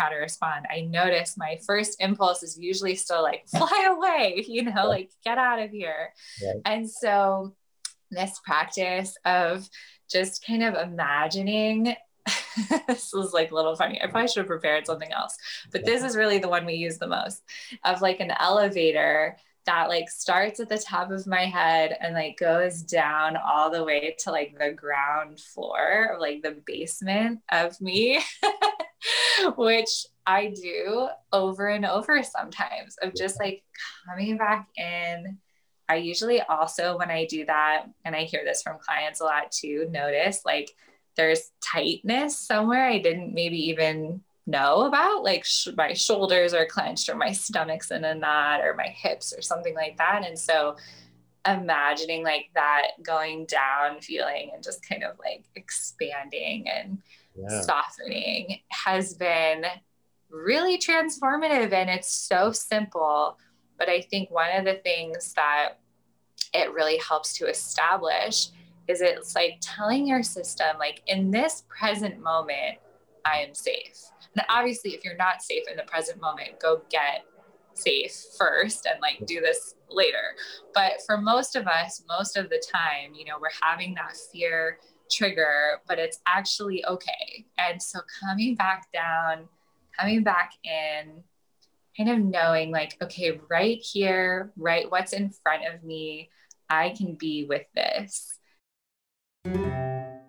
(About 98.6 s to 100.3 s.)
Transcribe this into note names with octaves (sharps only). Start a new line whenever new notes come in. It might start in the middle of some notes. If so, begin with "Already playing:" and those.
F#3
G3
C3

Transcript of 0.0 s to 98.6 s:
how to respond, I notice my first impulse is usually still like, fly away, you know, like get out of here. Right. And so, this practice of just kind of imagining this was like a little funny. I probably should have prepared something else, but this is really the one we use the most of like an elevator that like starts at the top of my head and like goes down all the way to like the ground floor or like the basement of me, which I do over and over sometimes of just like coming back in. I usually also, when I do that, and I hear this from clients a lot too, notice like there's tightness somewhere I didn't maybe even know about like sh- my shoulders are clenched or my stomach's in a knot or my hips or something like that. And so imagining like that going down feeling and just kind of like expanding and yeah. softening has been really transformative and it's so simple. But i think one of the things that it really helps to establish is it's like telling your system like in this present moment i am safe obviously, if you're not safe in the present moment, go get safe first and like do this later. But for most of us, most of the time, you know, we're having that fear trigger, but it's actually okay. And so coming back down, coming back in, kind of knowing like, okay, right here, right, what's in front of me, I can be with this.